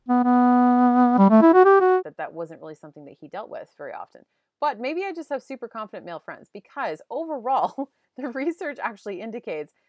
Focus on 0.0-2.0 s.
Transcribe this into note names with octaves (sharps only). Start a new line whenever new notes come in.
B3
B3
G3
A3
E4
F#4
G4
F#4